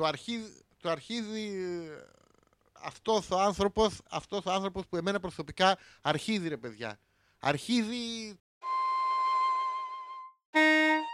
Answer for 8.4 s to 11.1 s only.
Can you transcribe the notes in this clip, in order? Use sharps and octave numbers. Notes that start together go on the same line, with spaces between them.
C6
D#4 A#5